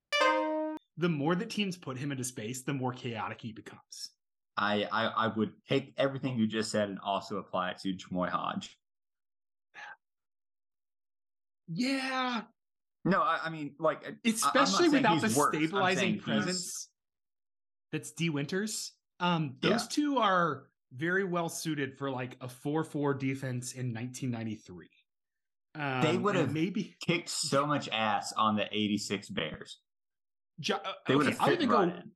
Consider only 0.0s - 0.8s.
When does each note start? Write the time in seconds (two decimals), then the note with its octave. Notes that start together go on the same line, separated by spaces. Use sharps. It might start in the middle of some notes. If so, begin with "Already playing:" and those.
0.12 D5
0.20 D#4 C5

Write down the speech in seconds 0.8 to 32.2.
The more that teams put him into space, the more chaotic he becomes. I, I, I would take everything you just said and also apply it to Jamoi Hodge. Yeah. No, I, I mean, like, especially without the stabilizing presence that's Dee Winters. Um, those yeah. two are very well suited for like a 4 4 defense in 1993. Um, they would have maybe kicked so much ass on the 86 Bears. Jo- they okay, I'll even go. In.